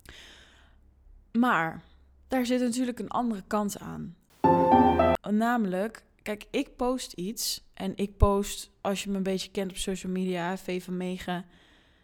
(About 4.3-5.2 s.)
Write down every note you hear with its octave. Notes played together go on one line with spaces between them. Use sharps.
F3 A5
E2 G5
E5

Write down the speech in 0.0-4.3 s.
Maar daar zit natuurlijk een andere kant aan.